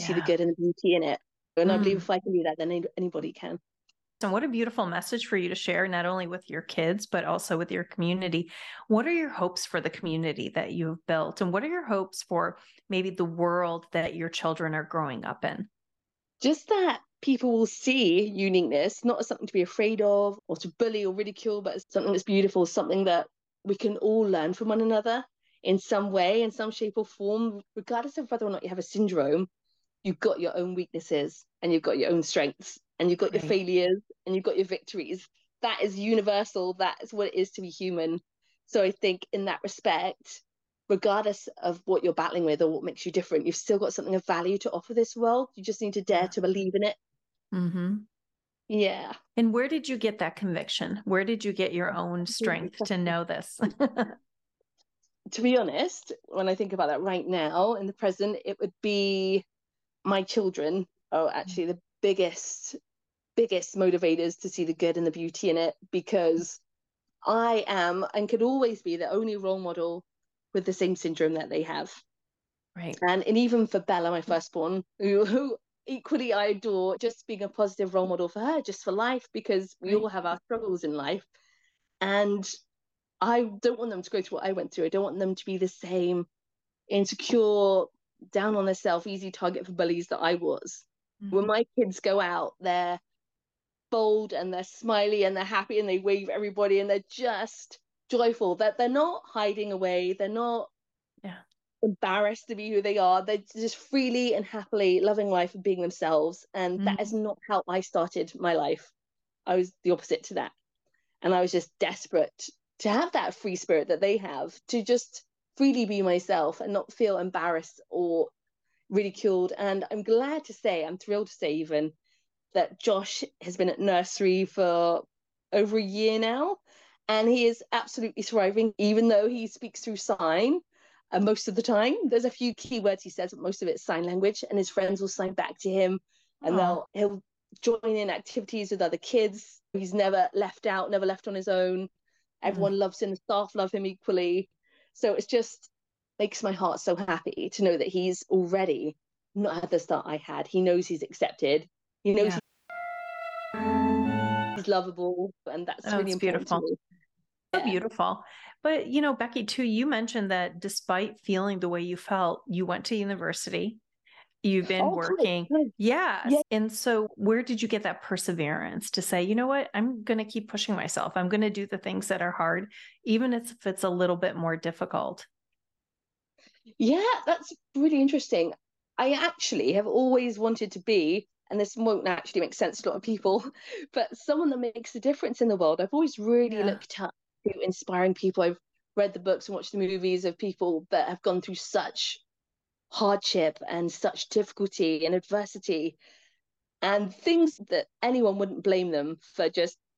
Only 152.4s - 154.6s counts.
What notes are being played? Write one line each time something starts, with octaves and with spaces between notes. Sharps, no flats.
E5 F5
F2 G#3 A3 A5
A2 F#5 A5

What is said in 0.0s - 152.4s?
to see the good and the beauty in it. And I believe Mm. if I can do that, then anybody can. And what a beautiful message for you to share, not only with your kids, but also with your community. What are your hopes for the community that you've built? And what are your hopes for maybe the world that your children are growing up in? Just that people will see uniqueness, not as something to be afraid of or to bully or ridicule, but as something that's beautiful, something that we can all learn from one another in some way, in some shape or form, regardless of whether or not you have a syndrome. You've got your own weaknesses and you've got your own strengths and you've got your failures and you've got your victories. That is universal. That is what it is to be human. So I think in that respect, regardless of what you're battling with or what makes you different, you've still got something of value to offer this world. You just need to dare to believe in it. Mm-hmm. Yeah. And where did you get that conviction? Where did you get your own strength to know this? To be honest, when I think about that right now in the present, it would be my children are actually the biggest, biggest motivators to see the good and the beauty in it because I am and could always be the only role model with the same syndrome that they have. right. And, and even for Bella, my firstborn, who, who equally I adore, just being a positive role model for her, just for life, because we Right. all have our struggles in life. And I don't want them to go through what I went through. I don't want them to be the same insecure, down on themselves, easy target for bullies that I was. When mm. my kids go out, they're bold and they're smiley and they're happy and they wave everybody and they're just joyful. That they're not hiding away. They're not Yeah. embarrassed to be who they are. They're just freely and happily loving life and being themselves. And that is mm. not how I started my life. I was the opposite to that. And I was just desperate to have that free spirit that they have, to just freely be myself and not feel embarrassed or ridiculed. And I'm glad to say, I'm thrilled to say even that Josh has been at nursery for over a year now, and he is absolutely thriving, even though he speaks through sign. uh, most of the time, there's a few key words he says, but most of it's sign language, and his friends will sign back to him, and they'll he'll join in activities with other kids. He's never left out, never left on his own. Everyone loves him, the staff love him equally. So it's just makes my heart so happy to know that he's already not had the start I had. He knows he's accepted. He knows Yeah.